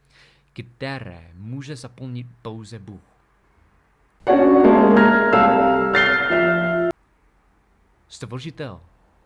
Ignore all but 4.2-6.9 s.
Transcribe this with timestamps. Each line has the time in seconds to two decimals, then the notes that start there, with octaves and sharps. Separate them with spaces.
4.27 C#4 D4 F#4 C#5 D5 F#5
4.63 G#3 A#3 E5 A5
4.96 A#5 F6 G#6 A#6
5.33 C2 A4 F5 E6
5.94 F6 A6 C7 G7
6.30 F3 E5 F6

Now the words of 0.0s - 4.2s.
které může zaplnit pouze Bůh.